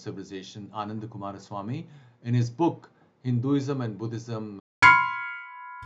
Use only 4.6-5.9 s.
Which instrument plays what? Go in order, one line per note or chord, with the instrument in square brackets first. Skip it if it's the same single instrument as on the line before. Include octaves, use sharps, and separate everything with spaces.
[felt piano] B5 C6 F6 G#6 C7 C#7